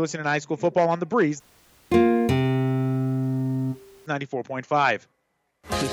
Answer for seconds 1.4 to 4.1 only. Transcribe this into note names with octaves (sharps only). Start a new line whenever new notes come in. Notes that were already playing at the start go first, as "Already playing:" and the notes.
A#3 F4
C3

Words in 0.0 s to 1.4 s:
listening to high school football on the Breeze